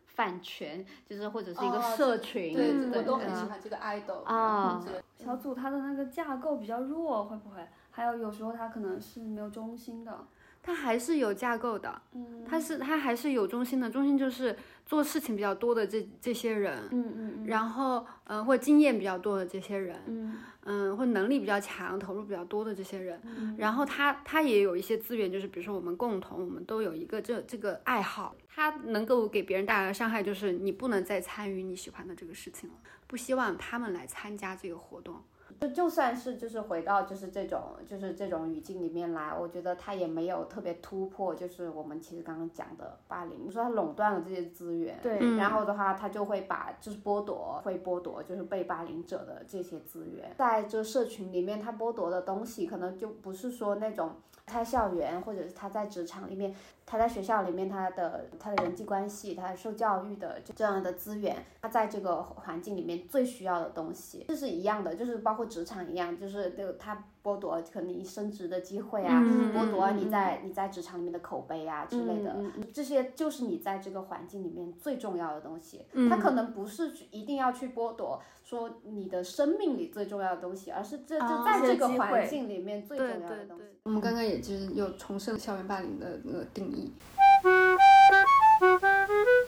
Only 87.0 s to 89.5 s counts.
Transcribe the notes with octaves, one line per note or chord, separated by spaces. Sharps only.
G5
F#4
G5
G4
C#6
A5
F#4
G4
G#4
B4